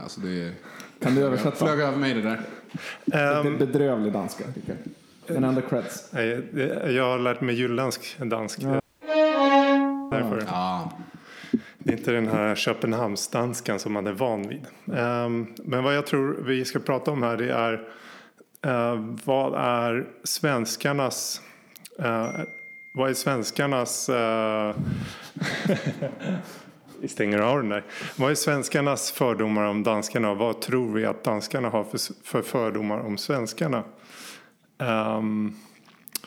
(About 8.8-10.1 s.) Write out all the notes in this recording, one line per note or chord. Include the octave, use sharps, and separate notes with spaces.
D#4 D#5
C#4 C#5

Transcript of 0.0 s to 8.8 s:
Alltså det Kan du översätta? flög över mig det där. Ehm, Det bedrövlig danska, tycker jag. Creds. Nej, det- Jag har lärt mig jylländsk dansk. Det är Ja.